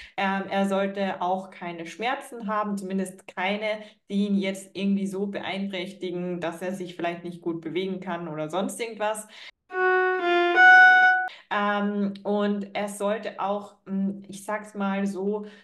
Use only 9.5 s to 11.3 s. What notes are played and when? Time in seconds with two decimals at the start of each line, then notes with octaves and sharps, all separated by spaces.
9.73 F#4
10.21 F4
10.56 F#5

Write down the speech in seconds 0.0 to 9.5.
Ähm, er sollte auch keine Schmerzen haben, zumindest keine, die ihn jetzt irgendwie so beeinträchtigen, dass er sich vielleicht nicht gut bewegen kann oder sonst irgendwas.